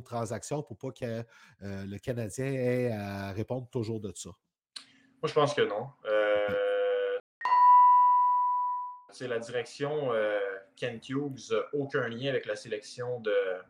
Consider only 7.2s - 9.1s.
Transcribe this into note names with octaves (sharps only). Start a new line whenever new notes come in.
B5 A#6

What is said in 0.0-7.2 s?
transaction pour pas que euh, le Canadien ait à répondre toujours de ça? Moi, je pense que non. Euh,